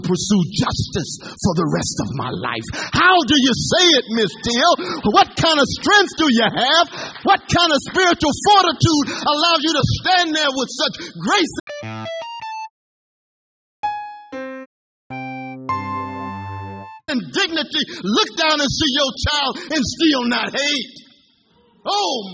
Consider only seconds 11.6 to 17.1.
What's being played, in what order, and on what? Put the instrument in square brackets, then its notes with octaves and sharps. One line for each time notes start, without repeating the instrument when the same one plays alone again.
[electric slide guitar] D5
A2
E5
A#5
A5
[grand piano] G#5
C4
[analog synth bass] C3 [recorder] G5
[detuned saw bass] G2 [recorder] A5 [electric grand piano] C6